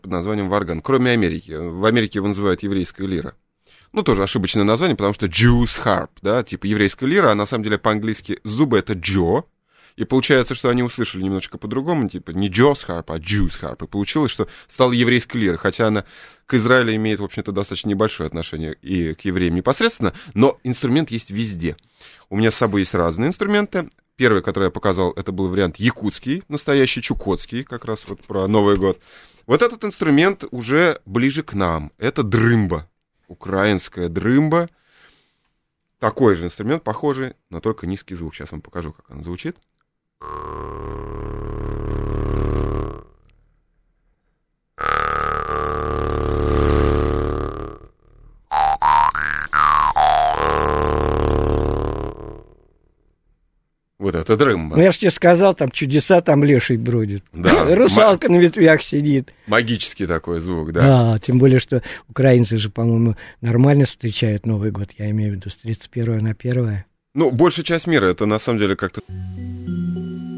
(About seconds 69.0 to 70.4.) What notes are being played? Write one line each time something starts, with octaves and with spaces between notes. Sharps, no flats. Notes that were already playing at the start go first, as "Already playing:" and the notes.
Already playing: F#4
F#2
B3
F3
F#4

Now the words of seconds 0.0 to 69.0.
под названием варган, кроме Америки. В Америке его называют еврейская лира. Ну, тоже ошибочное название, потому что Jews harp, да, типа еврейская лира, а на самом деле по-английски зубы это Джо. И получается, что они услышали немножечко по-другому, типа не Джос harp, а Jews harp. И получилось, что стала еврейской лирой, хотя она к Израилю имеет, в общем-то, достаточно небольшое отношение и к евреям непосредственно, но инструмент есть везде. У меня с собой есть разные инструменты. Первый, который я показал, это был вариант якутский, настоящий чукотский, как раз вот про Новый год. Вот этот инструмент уже ближе к нам. Это дрымба, украинская дрымба. Такой же инструмент, похожий, но только низкий звук. Сейчас вам покажу, как он звучит. Вот это дрымба. Ну, я же тебе сказал, там чудеса, там леший бродит. Да. Русалка на ветвях сидит. Магический такой звук, да. Да, тем более, что украинцы же, по-моему, нормально встречают Новый год. Я имею в виду с 31 на 1. Ну, большая часть мира, это на самом деле как-то